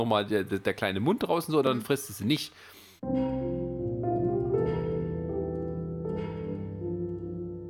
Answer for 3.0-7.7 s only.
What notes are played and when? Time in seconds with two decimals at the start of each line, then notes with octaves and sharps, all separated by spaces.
3.03 C2 C4
3.41 F3
3.79 A#2
4.03 F4
4.16 C2
4.29 G4
4.45 G4
4.54 E2 A4
4.92 E2
5.29 E3 G4
5.67 E3
6.05 G2 A4
6.43 G2
6.81 F3
7.19 F3